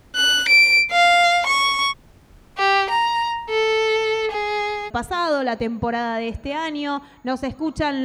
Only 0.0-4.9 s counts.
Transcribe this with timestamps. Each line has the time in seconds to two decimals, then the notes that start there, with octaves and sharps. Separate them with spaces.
0.16 F#6
0.48 D7
0.91 F5
1.46 C#6
2.58 G4
2.90 A#5
3.50 A4
4.31 G#4